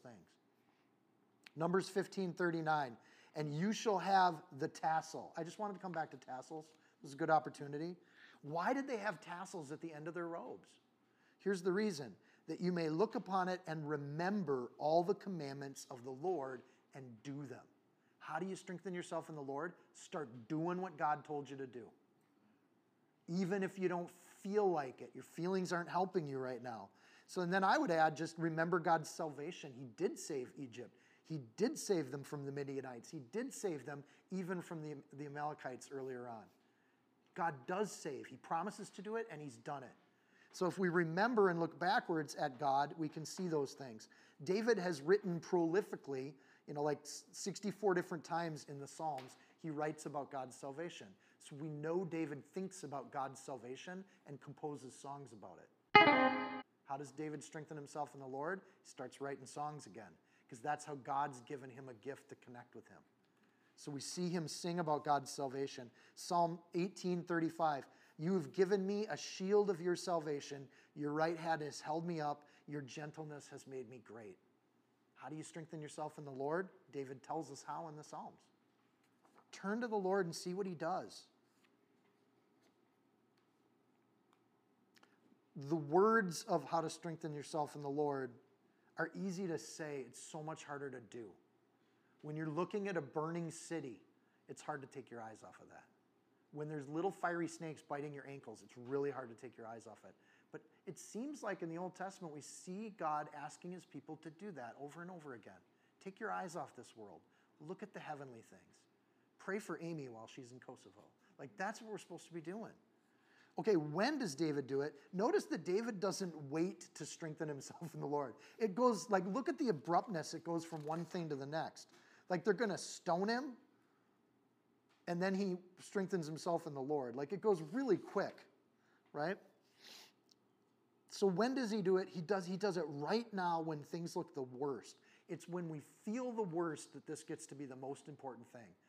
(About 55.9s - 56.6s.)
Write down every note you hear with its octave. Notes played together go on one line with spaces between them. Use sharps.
G#4
E4
D4
C4